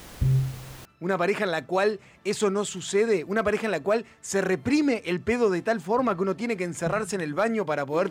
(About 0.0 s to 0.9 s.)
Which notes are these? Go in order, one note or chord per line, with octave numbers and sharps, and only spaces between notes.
C3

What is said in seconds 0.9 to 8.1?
¿Una pareja en la cual eso no sucede? ¿Una pareja en la cual se reprime el pedo de tal forma que uno tiene que encerrarse en el baño para poder